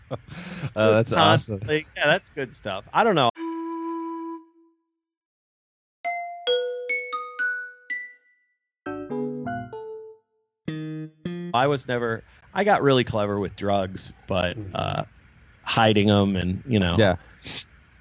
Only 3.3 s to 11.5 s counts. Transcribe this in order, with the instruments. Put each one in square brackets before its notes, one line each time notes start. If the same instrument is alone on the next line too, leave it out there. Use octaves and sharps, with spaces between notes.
[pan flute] E4
[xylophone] F5
B4
C#7
D#6
F#6
B6
[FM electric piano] G#1 D4 F#4 E6 G6
D3 B3 G#4 B4
C#2 G#2 B2 F5 F#6
A4
[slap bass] D#3
F3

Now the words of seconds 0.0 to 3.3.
Oh, that's awesome. Yeah, that's good stuff. I don't know.